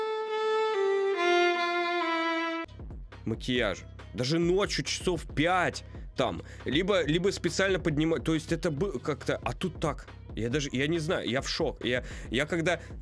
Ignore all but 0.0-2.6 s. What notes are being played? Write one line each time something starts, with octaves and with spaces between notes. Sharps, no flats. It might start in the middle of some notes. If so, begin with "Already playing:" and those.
Already playing: A4
A4
G4
F4
F4
E4